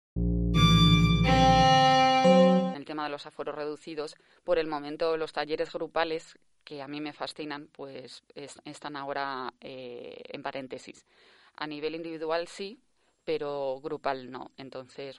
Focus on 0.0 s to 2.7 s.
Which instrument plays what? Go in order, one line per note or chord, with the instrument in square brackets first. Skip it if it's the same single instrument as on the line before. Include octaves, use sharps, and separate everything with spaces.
[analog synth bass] A#1
[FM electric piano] A2 D3 E3 [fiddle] D6
[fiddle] C4
[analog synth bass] F#3 [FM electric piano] C5